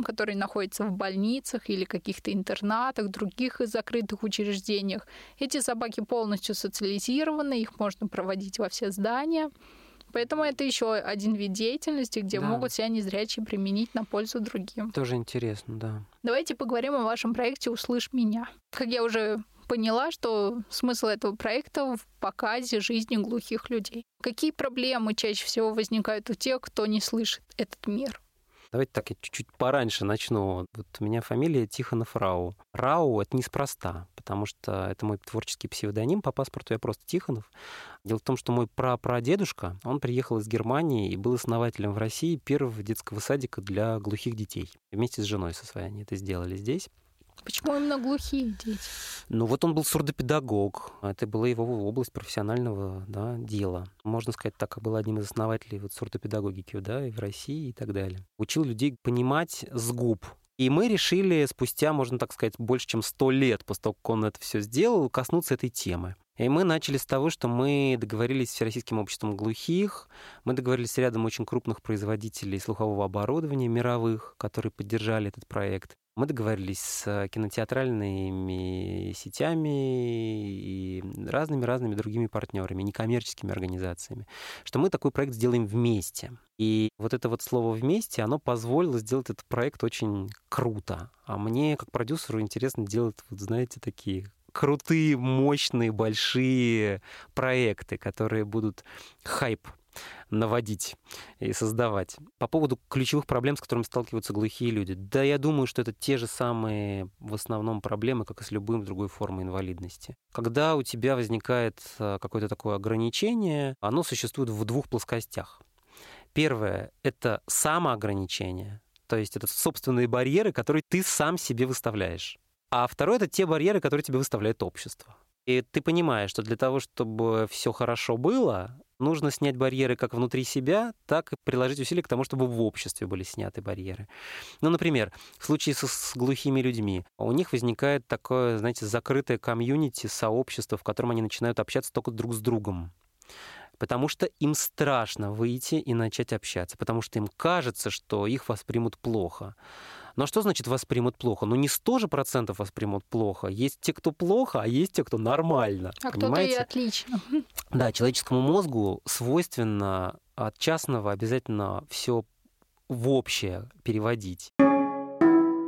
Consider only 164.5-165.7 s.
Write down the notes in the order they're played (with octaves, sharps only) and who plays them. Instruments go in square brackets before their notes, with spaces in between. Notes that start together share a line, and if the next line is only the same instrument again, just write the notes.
[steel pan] C#4
E4